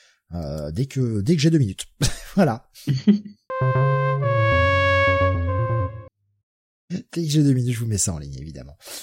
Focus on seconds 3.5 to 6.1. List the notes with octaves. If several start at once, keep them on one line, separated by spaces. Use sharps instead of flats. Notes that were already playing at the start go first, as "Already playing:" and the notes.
Already playing: C5
C3
C3
C#3
A#2 C#5
A2
F2
F#2
F#2
F#2
F2
F#2 C5
A#2
A#2
F#2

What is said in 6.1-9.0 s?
Dès que j'ai deux minutes, je vous mets ça en ligne, évidemment.